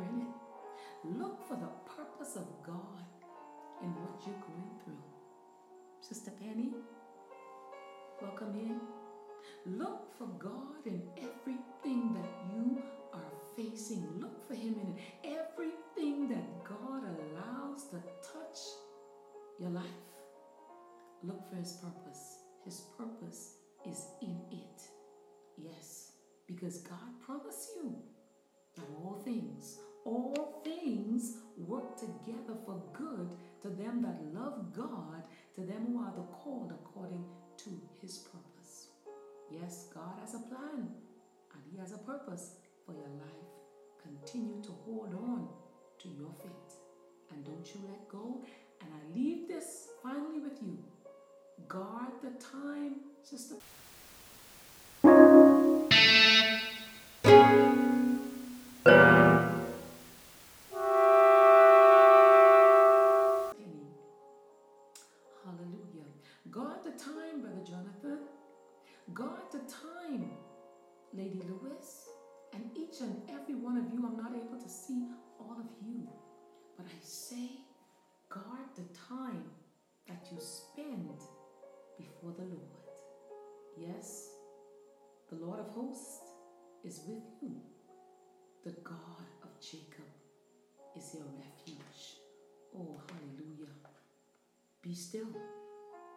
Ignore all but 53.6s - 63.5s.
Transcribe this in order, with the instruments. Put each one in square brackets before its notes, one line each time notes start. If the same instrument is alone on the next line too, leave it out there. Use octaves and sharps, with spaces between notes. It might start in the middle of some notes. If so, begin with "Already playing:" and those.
[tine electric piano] C#4 D#4 F4 C#5 D#5
[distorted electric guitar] A3
[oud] B3 C#4 G#4
[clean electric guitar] E2 G3 [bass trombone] A#2 [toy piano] B4 C#5
[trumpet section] F#4 G4 E5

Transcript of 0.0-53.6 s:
in it. Look for the purpose of God in what you're going through. Sister Penny, welcome in. Look for God in everything that you are facing. Look for Him in everything that God allows to touch your life. Look for His purpose. His purpose is in it. Yes, because God promised you that all things, all things work together for good to them that love God, to them who are the called according to His purpose. Yes, God has a plan and He has a purpose for your life. Continue to hold on to your faith and don't you let go. And I leave this finally with you. Guard the time, Sister